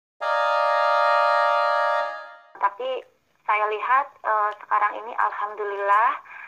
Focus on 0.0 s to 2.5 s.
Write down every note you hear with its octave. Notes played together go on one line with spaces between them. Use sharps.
D5 D#5 F5 G#5 A#5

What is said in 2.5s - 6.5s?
tapi saya lihat uh, sekarang ini alhamdulillah